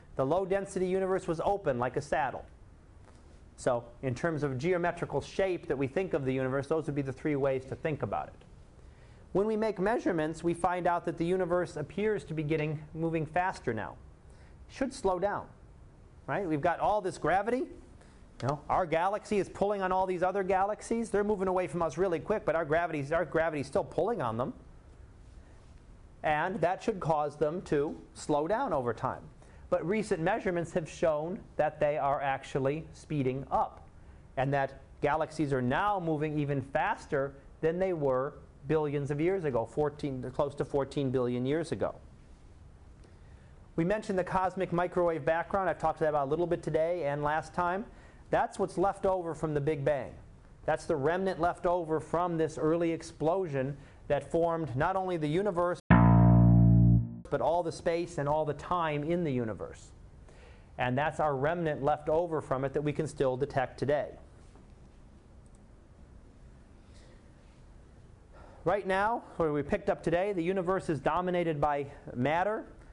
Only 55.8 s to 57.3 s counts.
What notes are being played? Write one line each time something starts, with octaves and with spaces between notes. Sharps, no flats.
A#1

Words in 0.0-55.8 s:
The low density universe was open, like a saddle. So, in terms of geometrical shape that we think of the universe, those would be the three ways to think about it. When we make measurements, we find out that the universe appears to be getting moving faster now. Should slow down. Right? We've got all this gravity. You know, our galaxy is pulling on all these other galaxies. They're moving away from us really quick, but our gravity's our gravity's still pulling on them. And that should cause them to slow down over time. But recent measurements have shown that they are actually speeding up and that galaxies are now moving even faster than they were billions of years ago, 14 close to 14 billion years ago. We mentioned the cosmic microwave background. I've talked about that a little bit today and last time. That's what's left over from the Big Bang. That's the remnant left over from this early explosion that formed not only the universe,